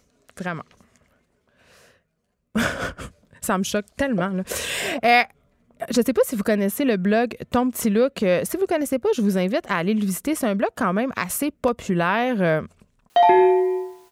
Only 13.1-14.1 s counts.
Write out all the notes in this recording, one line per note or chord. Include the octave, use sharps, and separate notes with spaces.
F5
A5
F#4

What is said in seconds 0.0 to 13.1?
Vraiment. ça me choque tellement. Là. Euh, je ne sais pas si vous connaissez le blog Ton Petit Look. Euh, si vous ne connaissez pas, je vous invite à aller le visiter. C'est un blog quand même assez populaire.